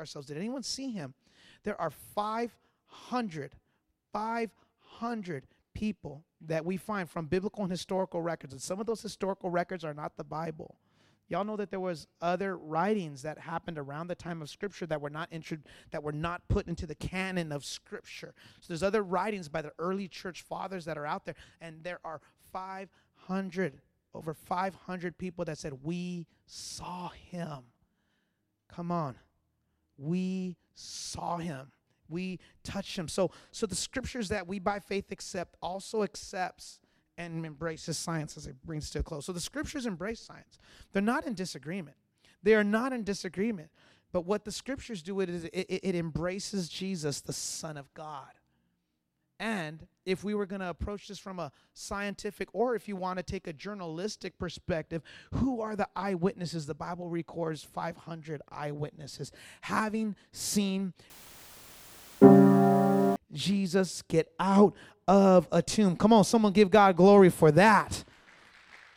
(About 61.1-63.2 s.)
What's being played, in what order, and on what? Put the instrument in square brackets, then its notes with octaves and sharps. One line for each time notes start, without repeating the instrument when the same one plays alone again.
[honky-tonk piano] C#3 G3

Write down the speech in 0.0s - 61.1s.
ourselves, did anyone see him? There are 500, 500 people that we find from biblical and historical records. And some of those historical records are not the bible. Y'all know that there was other writings that happened around the time of scripture that were not intro- that were not put into the canon of scripture. So there's other writings by the early church fathers that are out there and there are 500 over 500 people that said we saw him. Come on. We saw him we touch him. So, so the scriptures that we by faith accept also accepts and embraces science as it brings to a close. So the scriptures embrace science. They're not in disagreement. They are not in disagreement. But what the scriptures do it is it, it, it embraces Jesus, the Son of God. And if we were going to approach this from a scientific or if you want to take a journalistic perspective, who are the eyewitnesses? The Bible records 500 eyewitnesses having seen